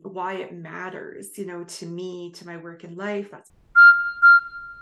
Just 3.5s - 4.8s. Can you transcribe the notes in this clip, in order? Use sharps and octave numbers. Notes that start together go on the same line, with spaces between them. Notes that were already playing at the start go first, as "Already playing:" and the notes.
F6
F6